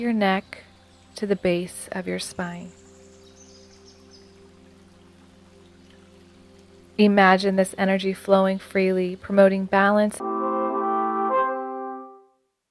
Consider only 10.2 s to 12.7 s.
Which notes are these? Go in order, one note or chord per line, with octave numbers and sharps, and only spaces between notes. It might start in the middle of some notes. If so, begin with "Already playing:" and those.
Already playing: A3 C4 E4 G4
C5
A3 E4 G4
C4 G4 C5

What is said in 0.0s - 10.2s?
your neck to the base of your spine. Imagine this energy flowing freely, promoting balance